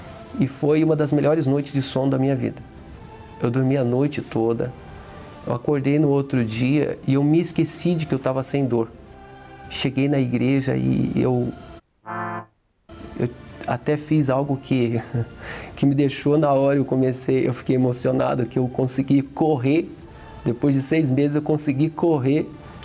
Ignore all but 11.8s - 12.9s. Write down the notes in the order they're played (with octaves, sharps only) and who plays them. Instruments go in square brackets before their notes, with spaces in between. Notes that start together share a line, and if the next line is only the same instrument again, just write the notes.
[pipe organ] A2 F3 A3 F4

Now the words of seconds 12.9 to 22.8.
eu até fiz algo que, que me deixou na hora, eu comecei, eu fiquei emocionado que eu consegui correr. Depois de seis meses eu consegui correr